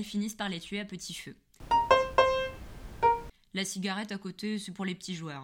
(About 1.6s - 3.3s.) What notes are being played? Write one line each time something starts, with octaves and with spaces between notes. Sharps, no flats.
A#5
C5
C5
A#4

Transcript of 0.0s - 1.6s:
finissent par les tuer à petit feu.